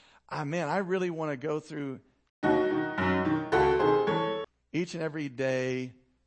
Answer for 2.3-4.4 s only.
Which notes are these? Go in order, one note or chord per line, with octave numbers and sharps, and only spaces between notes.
D#2 D#4 F#4
D#3
F#2
D#3
C#2 F#4 A4
C3 D#3 G#4 C5
E2 A4 C#5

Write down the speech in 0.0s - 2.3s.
ah, man, I really want to go through